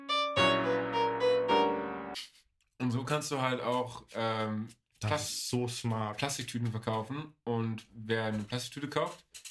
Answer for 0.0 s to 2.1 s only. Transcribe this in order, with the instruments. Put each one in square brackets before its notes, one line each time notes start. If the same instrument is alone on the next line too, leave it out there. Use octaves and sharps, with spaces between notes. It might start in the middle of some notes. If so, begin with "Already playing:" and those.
Already playing: [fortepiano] C#4
[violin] D5
[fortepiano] A#1 A#2 F#3 C#4 E4 [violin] C#5
[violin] B4
A#4
B4
[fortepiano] D2 D3 G3 C#4 [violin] A#4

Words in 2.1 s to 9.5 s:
Und so kannst du halt auch ähm, Plas- so smart. Plastiktüten verkaufen. Und wer eine Plastiktüte kauft,